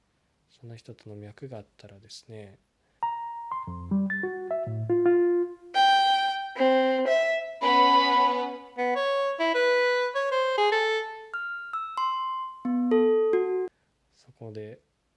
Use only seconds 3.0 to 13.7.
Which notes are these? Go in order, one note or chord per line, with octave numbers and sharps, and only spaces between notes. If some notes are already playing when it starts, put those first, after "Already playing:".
A#5
C6
F2
G3
A6
F#4
E5
A2
F4
F4
G5
C4
E5
B3 C#4 B4 B5
B3
C#5
E4
B4
C#5
C5
G#4
A4
F6
E6
C6
B3
A4
F#4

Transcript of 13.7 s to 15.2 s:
そこで